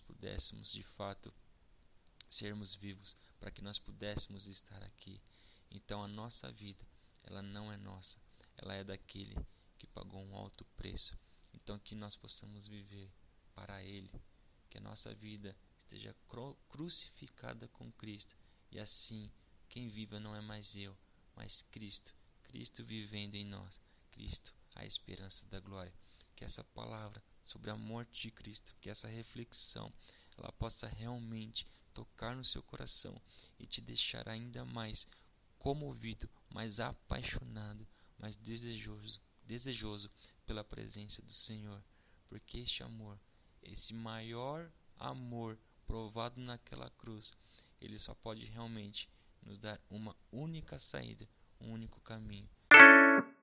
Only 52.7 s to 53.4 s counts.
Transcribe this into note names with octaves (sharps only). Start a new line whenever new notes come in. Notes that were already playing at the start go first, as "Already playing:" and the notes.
C#4 D4 E4 A4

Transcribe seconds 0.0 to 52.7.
pudéssemos de fato sermos vivos, para que nós pudéssemos estar aqui. Então a nossa vida, ela não é nossa, ela é daquele que pagou um alto preço. Então que nós possamos viver para ele, que a nossa vida esteja crucificada com Cristo. E assim quem viva não é mais eu, mas Cristo, Cristo vivendo em nós, Cristo, a esperança da glória. Que essa palavra sobre a morte de Cristo, que essa reflexão ela possa realmente tocar no seu coração e te deixar ainda mais comovido, mais apaixonado, mais desejoso, desejoso pela presença do Senhor, porque este amor, esse maior amor provado naquela cruz, ele só pode realmente nos dar uma única saída, um único caminho,